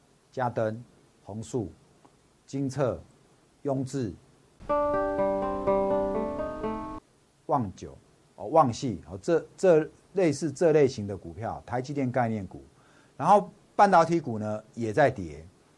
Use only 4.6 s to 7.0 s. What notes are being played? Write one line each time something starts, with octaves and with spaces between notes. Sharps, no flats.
D4
G4
G3
C4
G3
D4
A3
D#4
A3